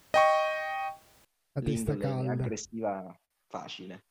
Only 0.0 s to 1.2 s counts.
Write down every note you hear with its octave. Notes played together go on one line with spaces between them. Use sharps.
D#5 G5 C#6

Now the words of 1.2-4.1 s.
La testa calda. aggressiva facile.